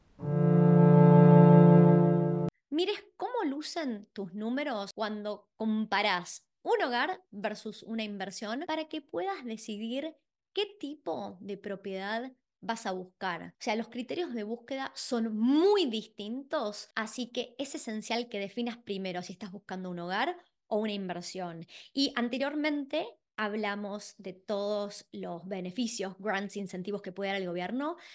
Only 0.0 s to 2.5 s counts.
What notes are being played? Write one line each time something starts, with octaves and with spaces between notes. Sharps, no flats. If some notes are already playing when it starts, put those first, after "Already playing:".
D3 F3